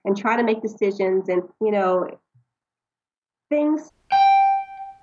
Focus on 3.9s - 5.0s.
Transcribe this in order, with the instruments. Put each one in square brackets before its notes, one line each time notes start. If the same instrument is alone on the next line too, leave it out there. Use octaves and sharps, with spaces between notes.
[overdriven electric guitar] G5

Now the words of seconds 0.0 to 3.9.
and try to make decisions and, you know, things